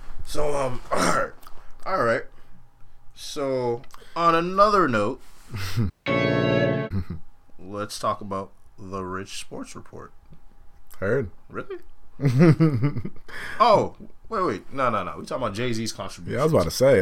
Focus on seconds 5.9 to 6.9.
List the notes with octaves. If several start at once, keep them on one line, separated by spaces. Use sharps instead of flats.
A#1 C#3 A3 C#5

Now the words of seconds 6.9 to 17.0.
let's talk about the Rich Sports Report. heard. Really? oh, wait, wait, no, no, no. We talking about Jay Z's contribution. Yeah, I was about to say.